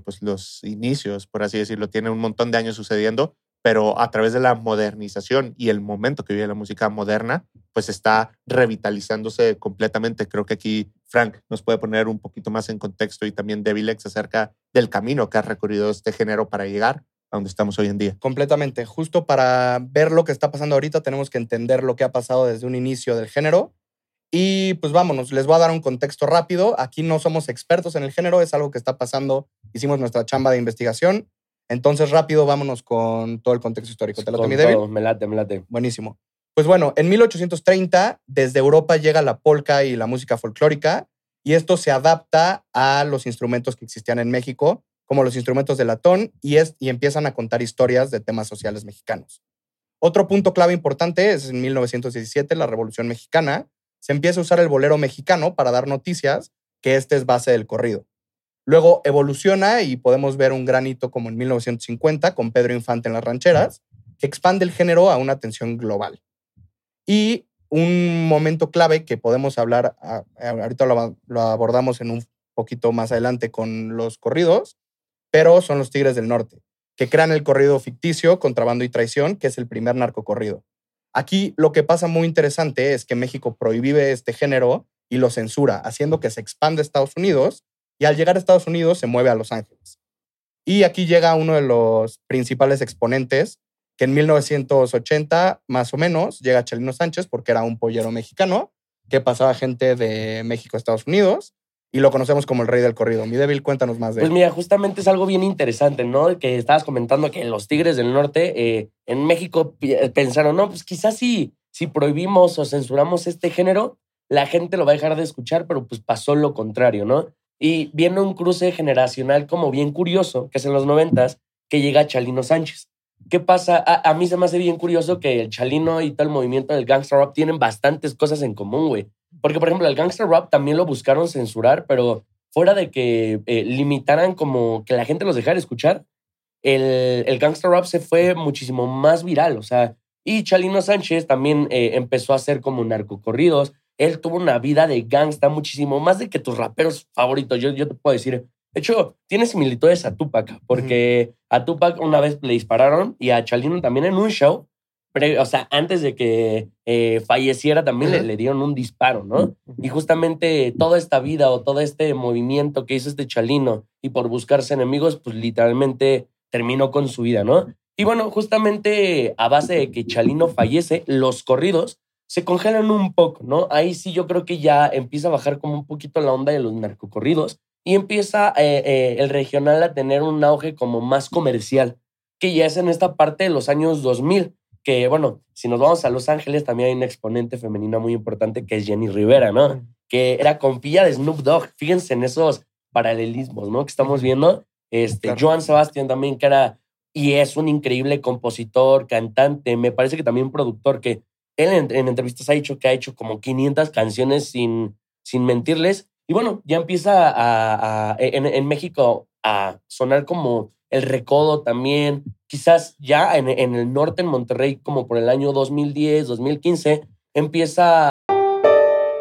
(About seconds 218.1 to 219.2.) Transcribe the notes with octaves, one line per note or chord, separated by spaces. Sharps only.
G4
A4 D5 D#5